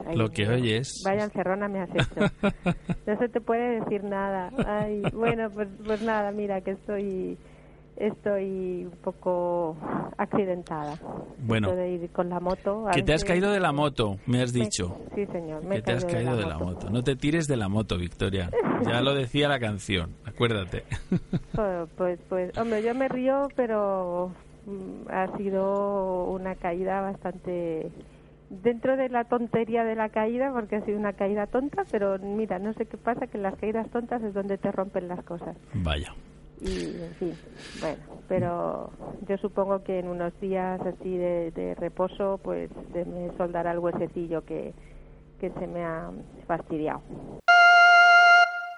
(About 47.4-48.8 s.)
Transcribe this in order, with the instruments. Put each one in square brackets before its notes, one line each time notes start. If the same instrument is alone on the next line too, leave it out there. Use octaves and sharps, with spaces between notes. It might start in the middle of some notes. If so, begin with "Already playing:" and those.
[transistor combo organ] F5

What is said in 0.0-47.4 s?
Ay, Lo que oyes. Vaya encerrona me has hecho. No se te puede decir nada. Ay, bueno, pues, pues nada, mira que estoy estoy un poco accidentada. Bueno. De ir con la moto. Que te has caído de la moto, me has Me- dicho. sí, señor. Me Que te has caído de la moto. No te tires de la moto, Victoria. Ya lo decía la canción, acuérdate. Pues, pues, pues, hombre, yo me río, pero mm, ha sido una caída bastante dentro de la tontería de la caída, porque ha sido una caída tonta, pero mira, no sé qué pasa, que en las caídas tontas es donde te rompen las cosas. Vaya. Y, en fin, bueno, pero yo supongo que en unos días así de, de reposo, pues se me soldará el huesecillo que, que se me ha fastidiado.